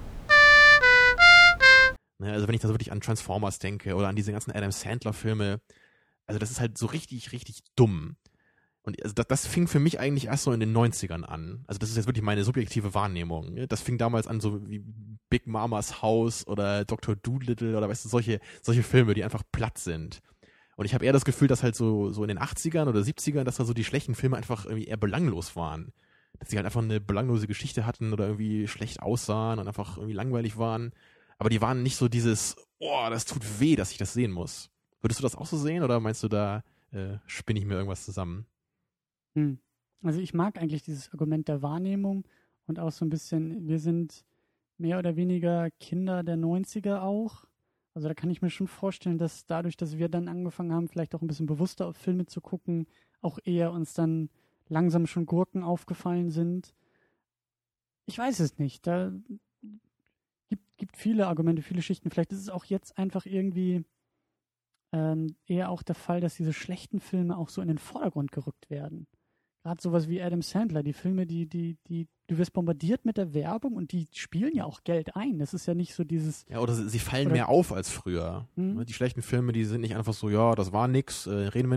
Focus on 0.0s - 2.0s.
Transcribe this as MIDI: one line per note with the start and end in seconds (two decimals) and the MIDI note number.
0.30 0.76 74
0.82 1.10 71
1.19 1.50 77
1.61 1.86 72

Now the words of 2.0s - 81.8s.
Ne? Also wenn ich da wirklich an Transformers denke oder an diese ganzen Adam Sandler-Filme, also das ist halt so richtig, richtig dumm. Und also das, das fing für mich eigentlich erst so in den 90ern an. Also das ist jetzt wirklich meine subjektive Wahrnehmung. Ne? Das fing damals an so wie Big Mamas Haus oder Dr. Doolittle oder weißt du, solche, solche Filme, die einfach platt sind. Und ich habe eher das Gefühl, dass halt so, so in den 80ern oder 70ern, dass da so die schlechten Filme einfach irgendwie eher belanglos waren. Dass sie halt einfach eine belanglose Geschichte hatten oder irgendwie schlecht aussahen und einfach irgendwie langweilig waren. Aber die waren nicht so dieses, oh, das tut weh, dass ich das sehen muss. Würdest du das auch so sehen oder meinst du, da äh, spinne ich mir irgendwas zusammen? Hm. Also ich mag eigentlich dieses Argument der Wahrnehmung und auch so ein bisschen, wir sind mehr oder weniger Kinder der 90er auch. Also da kann ich mir schon vorstellen, dass dadurch, dass wir dann angefangen haben, vielleicht auch ein bisschen bewusster auf Filme zu gucken, auch eher uns dann langsam schon Gurken aufgefallen sind. Ich weiß es nicht. Da gibt, gibt viele Argumente, viele Schichten. Vielleicht ist es auch jetzt einfach irgendwie ähm, eher auch der Fall, dass diese schlechten Filme auch so in den Vordergrund gerückt werden gerade sowas wie Adam Sandler, die Filme, die, die, die, du wirst bombardiert mit der Werbung und die spielen ja auch Geld ein. Das ist ja nicht so dieses. Ja, oder sie fallen oder, mehr auf als früher. Mhm. Die schlechten Filme, die sind nicht einfach so, ja, das war nix, äh, reden wir